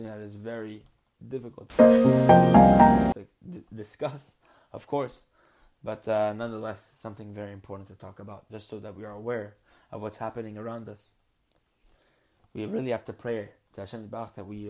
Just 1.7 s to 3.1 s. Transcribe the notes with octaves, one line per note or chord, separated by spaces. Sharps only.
A#3 C5 D#5
C3
F3 D#5 G5
C2 F5 G#5
A#3 G5 A#5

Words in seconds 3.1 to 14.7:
to d- discuss, of course, but uh, nonetheless, something very important to talk about, just so that we are aware of what's happening around us. We really have to pray to Hashem Baruch that we